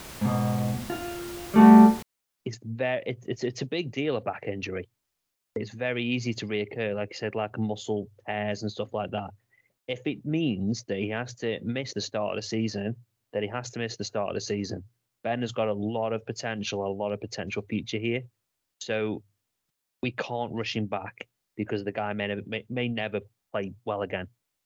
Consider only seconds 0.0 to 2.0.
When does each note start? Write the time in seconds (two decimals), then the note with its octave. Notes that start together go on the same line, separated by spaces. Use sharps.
0.21 G#2 B2
0.90 F4
1.54 G3 A3 F#4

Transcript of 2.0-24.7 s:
it's very it, it's it's a big deal a back injury. It's very easy to reoccur, like I said, like muscle tears and stuff like that. If it means that he has to miss the start of the season, then he has to miss the start of the season. Ben has got a lot of potential, a lot of potential future here. So we can't rush him back because the guy may may, may never play well again.